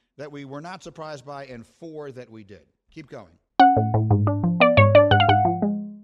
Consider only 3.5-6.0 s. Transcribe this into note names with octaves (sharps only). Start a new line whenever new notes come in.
C#4 F#5
A2
A2
G#2
D4
F3
B3 D5
G#2 C#5
D4 D5
G#2 F#5
F5
G#2 F#5
F3
G#3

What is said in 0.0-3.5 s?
that we were not surprised by and four that we did. Keep going.